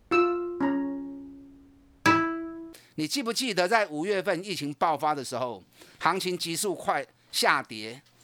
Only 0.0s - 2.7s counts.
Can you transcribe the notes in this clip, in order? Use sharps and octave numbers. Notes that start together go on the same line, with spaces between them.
F4 E6
C#4 A#5
E4